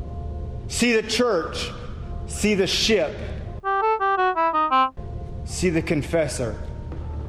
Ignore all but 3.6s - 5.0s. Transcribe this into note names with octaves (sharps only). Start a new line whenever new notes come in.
G4
A4
G4
F#4
E4
D#4
C4